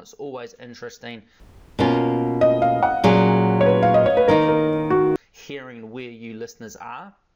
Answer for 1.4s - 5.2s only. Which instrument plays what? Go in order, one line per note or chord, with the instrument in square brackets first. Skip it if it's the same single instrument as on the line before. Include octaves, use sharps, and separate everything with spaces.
[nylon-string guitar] B2 A#3 C#4 F4
[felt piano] D#5
F5
F#5
[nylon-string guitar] A#2 F#3 C#4 G#4
[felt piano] C#5
B4
F5
D#5
C#5
B4
[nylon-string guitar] D#3 A#3 D#4 [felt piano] A#4
[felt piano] A#4
F#4